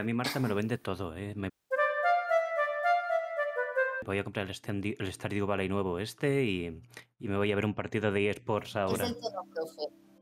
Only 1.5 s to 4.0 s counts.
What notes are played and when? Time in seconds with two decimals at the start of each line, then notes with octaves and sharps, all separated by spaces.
1.71 C5
1.77 D5
2.03 F5
2.29 E5
2.56 D5
2.84 F5
3.09 E5
3.37 D5
3.56 B4
3.75 C5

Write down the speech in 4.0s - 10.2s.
voy a comprar el, el Stardew Valley nuevo este y, me voy a ver un partido de eSports ahora. Es el tono profe.